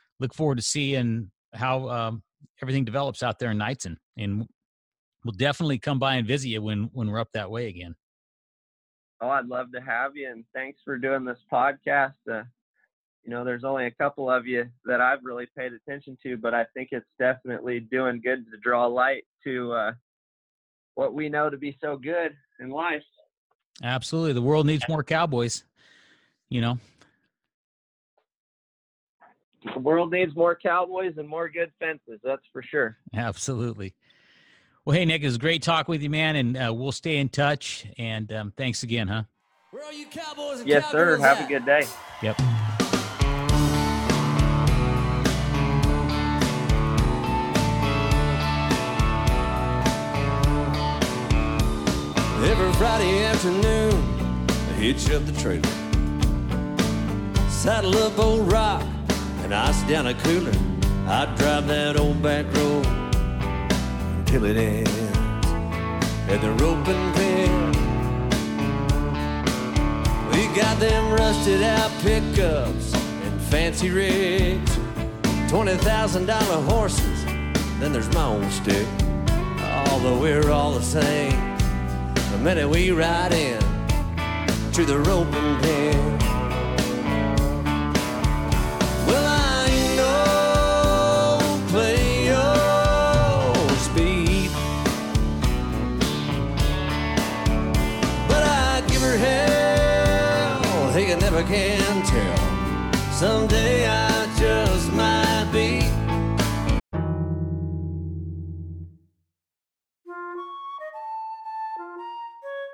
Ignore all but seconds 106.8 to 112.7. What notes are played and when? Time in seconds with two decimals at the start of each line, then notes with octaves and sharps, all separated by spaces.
106.93 F2 D#3 E3 F#3
110.06 F4
110.37 C#6
110.80 D#5
110.94 A5
111.43 A5
111.78 F4
111.98 A#5
112.43 C#5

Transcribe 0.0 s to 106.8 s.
look forward to seeing how um, everything develops out there in Knightsen, and we'll definitely come by and visit you when when we're up that way again. Oh, I'd love to have you, and thanks for doing this podcast. Uh, you know, there's only a couple of you that I've really paid attention to, but I think it's definitely doing good to draw light to uh, what we know to be so good in life. Absolutely, the world needs more cowboys. You know, the world needs more cowboys and more good fences. That's for sure. Absolutely. Well, hey, Nick, it was great talking with you, man, and uh, we'll stay in touch. And um, thanks again, huh? Where are you cowboys and Yes, sir. Have at? a good day. Yep. Friday afternoon, I hitch up the trailer, saddle up old rock and ice down a cooler. I'd drive that old back road until it ends at the roping pen. We got them rusted out pickups and fancy rigs, twenty thousand dollar horses. Then there's my old stick. Although we're all the same, minute we ride in to the roping pen. Well, I ain't no your speed, but I give her hell. He never can tell. Someday I just might be.